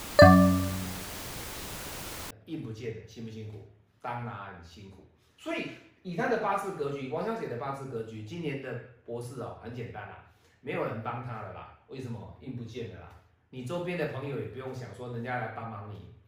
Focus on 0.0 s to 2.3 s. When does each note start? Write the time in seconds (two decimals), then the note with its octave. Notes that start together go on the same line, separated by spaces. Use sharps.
0.19 F#2 D5